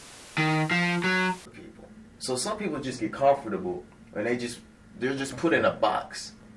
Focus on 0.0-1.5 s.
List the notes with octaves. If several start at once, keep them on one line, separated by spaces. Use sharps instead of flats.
D#3
F3
F#3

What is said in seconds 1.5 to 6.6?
people. So some people just get comfortable and they just they're just put in a box